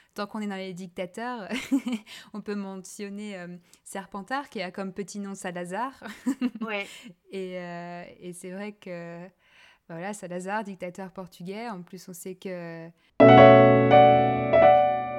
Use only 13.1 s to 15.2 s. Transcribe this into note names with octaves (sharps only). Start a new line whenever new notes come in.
B2 A3 C#4 E5
F#5
C#5 E5
D5 F#5
E5
D5 F#5